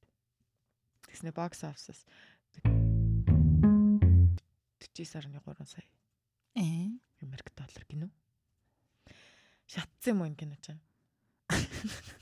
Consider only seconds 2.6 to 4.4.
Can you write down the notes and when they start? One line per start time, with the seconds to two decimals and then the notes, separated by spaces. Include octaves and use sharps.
2.65 A1
3.27 F#1 D#2
3.63 G#3
4.02 F2